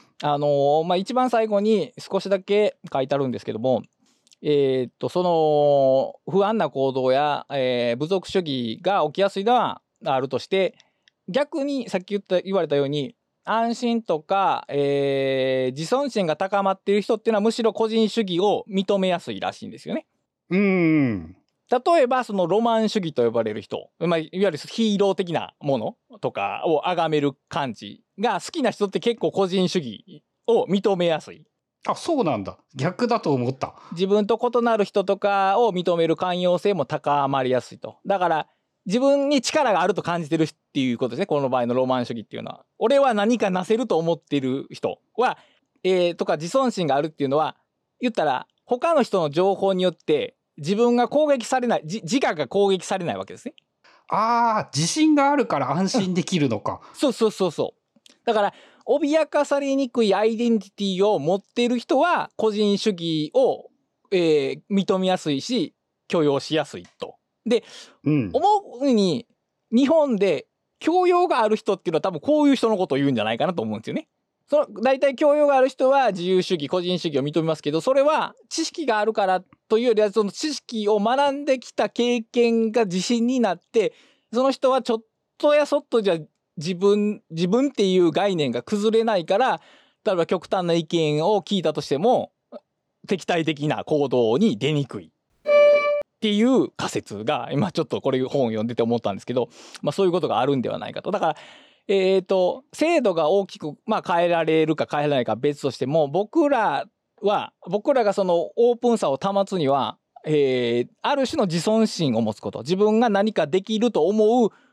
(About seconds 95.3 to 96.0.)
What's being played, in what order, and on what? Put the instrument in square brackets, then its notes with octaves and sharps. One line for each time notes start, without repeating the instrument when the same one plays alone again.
[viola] D5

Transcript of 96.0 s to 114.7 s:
っていう仮説が、今ちょっとこれ本を読んでて思ったんですけど、まあそういうことがあるんではないかと。だから、えっ、と、制度が大きく、まあ変えられるか変えられないか別としても、僕らは、僕らがそのオープンさを保つには、えー、ある種の自尊心を持つこと。自分が何かできると思う